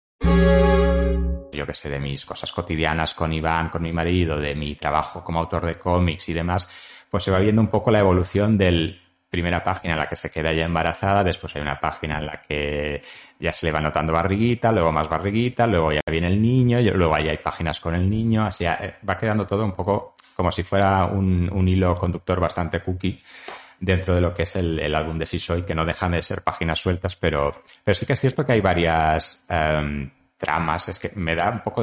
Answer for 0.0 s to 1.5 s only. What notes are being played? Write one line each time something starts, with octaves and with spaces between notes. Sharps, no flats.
C2 F3 C#4 G4 G#4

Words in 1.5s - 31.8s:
yo que sé, de mis cosas cotidianas con Iván, con mi marido, de mi trabajo como autor de cómics y demás, pues se va viendo un poco la evolución del primera página en la que se queda ya embarazada, después hay una página en la que ya se le va notando barriguita, luego más barriguita, luego ya viene el niño, luego ahí hay páginas con el niño, así eh, va quedando todo un poco como si fuera un, hilo conductor bastante cookie dentro de lo que es el, álbum de Si Soy, que no dejan de ser páginas sueltas, pero, pero sí que es cierto que hay varias em, tramas. Es que me da un poco